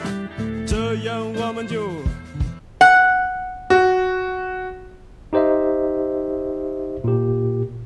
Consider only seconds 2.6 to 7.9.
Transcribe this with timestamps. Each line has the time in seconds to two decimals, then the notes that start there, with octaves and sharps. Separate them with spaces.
2.81 F#5
3.70 F#4
5.33 D#4 G4 C5 D#5 E5
7.04 A#2 G4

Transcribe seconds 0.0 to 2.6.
这样我们就